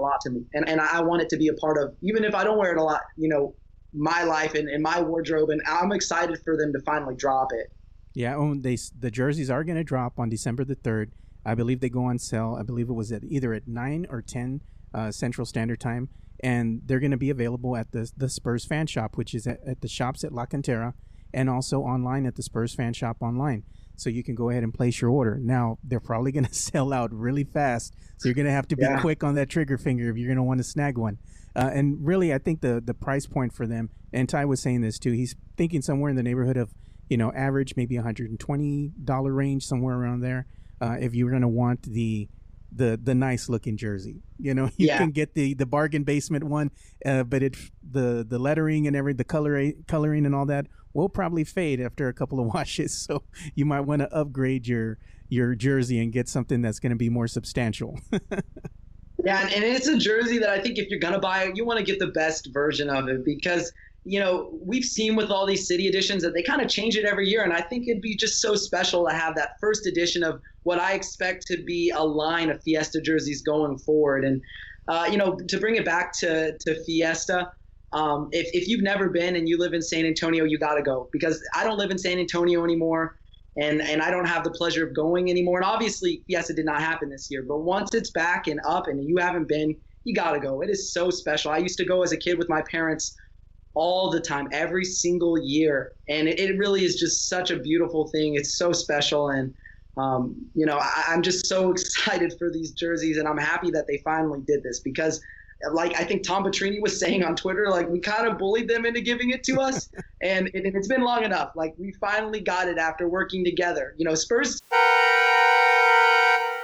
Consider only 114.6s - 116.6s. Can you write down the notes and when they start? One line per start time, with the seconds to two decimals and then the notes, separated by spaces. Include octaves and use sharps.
114.72 A#4 B4 F#5 G5 A#5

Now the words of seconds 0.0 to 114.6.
lot to me. And, and I want it to be a part of, even if I don't wear it a lot, you know, my life and, and my wardrobe. And I'm excited for them to finally drop it. Yeah, oh, they the jerseys are going to drop on December the 3rd. I believe they go on sale. I believe it was at either at 9 or 10 uh, Central Standard Time. And they're going to be available at the, the Spurs fan shop, which is at, at the shops at La Cantera and also online at the Spurs fan shop online so you can go ahead and place your order. Now, they're probably going to sell out really fast, so you're going to have to be yeah. quick on that trigger finger if you're going to want to snag one. Uh, and really, I think the the price point for them, and Ty was saying this too. He's thinking somewhere in the neighborhood of, you know, average maybe 120 dollar range, somewhere around there. Uh, if you're going to want the the the nice looking jersey. You know, you yeah. can get the the bargain basement one, uh, but it the the lettering and every the color coloring and all that will probably fade after a couple of washes. So you might want to upgrade your your jersey and get something that's going to be more substantial. yeah, and, and it's a jersey that I think if you're gonna buy it, you want to get the best version of it because you know, we've seen with all these city editions that they kind of change it every year. And I think it'd be just so special to have that first edition of what I expect to be a line of Fiesta jerseys going forward. And, uh, you know, to bring it back to, to Fiesta, um, if, if you've never been and you live in San Antonio, you got to go because I don't live in San Antonio anymore. And, and I don't have the pleasure of going anymore. And obviously, yes, it did not happen this year. But once it's back and up and you haven't been, you got to go. It is so special. I used to go as a kid with my parents all the time, every single year. And it, it really is just such a beautiful thing. It's so special. And, um, you know, I, am just so excited for these jerseys. And I'm happy that they finally did this because, like I think Tom Petrini was saying on Twitter, like we kind of bullied them into giving it to us. and it, it's been long enough. Like we finally got it after working together. You know, Spurs